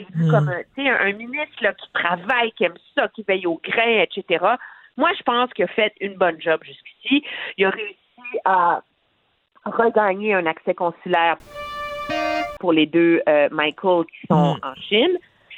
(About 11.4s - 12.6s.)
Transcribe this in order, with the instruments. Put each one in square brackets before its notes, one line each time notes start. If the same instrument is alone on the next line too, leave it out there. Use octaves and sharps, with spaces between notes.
[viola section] D5
[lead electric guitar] D#4 [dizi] F5